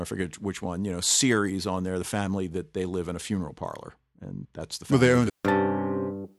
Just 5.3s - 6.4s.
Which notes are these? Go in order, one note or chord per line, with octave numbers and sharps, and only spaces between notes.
G2 C3 C#4 A5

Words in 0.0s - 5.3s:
I forget which one. You know, series on there. The family that they live in a funeral parlor, and that's the Well, they family